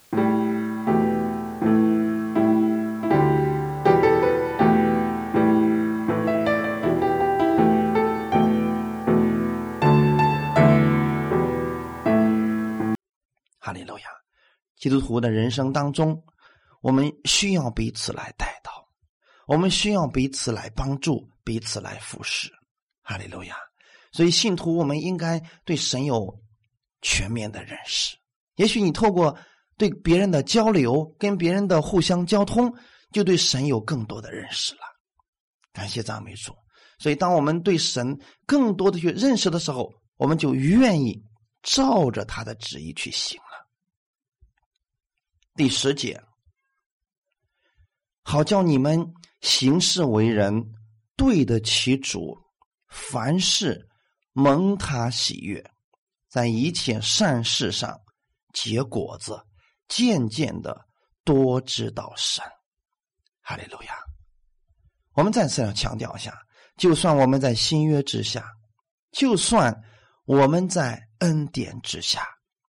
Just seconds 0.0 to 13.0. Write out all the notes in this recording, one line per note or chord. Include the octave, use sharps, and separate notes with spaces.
A2 G3
E2 B2 A3 G4
A2 E3 A3
A2 G3 E4
E4
D2 D3 G3 G4
E2 B2 G3 G4
A4
B4
E2 B2 A3 G4
A2 E3 G3
A2 E3 A3
E5
D5
D5
E2 B2 G3 E4
G4
G4
E4
E2 B2 A3 G4
A4
E2 B2 A3 G5
E2 B2 A3
D2 D3 A3 A5
A5
E2 D3 A3 E5
E2 B2 G3
A2 A3 E5
A2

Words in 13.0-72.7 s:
哈利路亚！基督徒的人生当中，我们需要彼此来带到，我们需要彼此来帮助，彼此来服侍。哈利路亚！所以，信徒我们应该对神有全面的认识。也许你透过对别人的交流，跟别人的互相交通，就对神有更多的认识了。感谢赞美主。所以，当我们对神更多的去认识的时候，我们就愿意照着他的旨意去行了。第十节，好叫你们行事为人对得起主，凡事蒙他喜悦，在一切善事上。结果子，渐渐的多知道神，哈利路亚。我们再次要强调一下，就算我们在新约之下，就算我们在恩典之下，